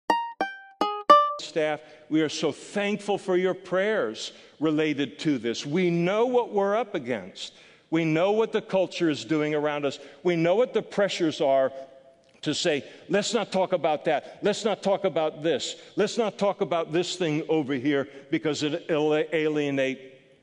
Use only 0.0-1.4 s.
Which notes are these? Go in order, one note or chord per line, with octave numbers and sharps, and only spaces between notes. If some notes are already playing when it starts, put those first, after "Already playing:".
A#5
G5
G#4
D5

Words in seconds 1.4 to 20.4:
staff, we are so thankful for your prayers related to this. We know what we're up against. We know what the culture is doing around us. We know what the pressures are to say, let's not talk about that. Let's not talk about this. Let's not talk about this thing over here because it'll alienate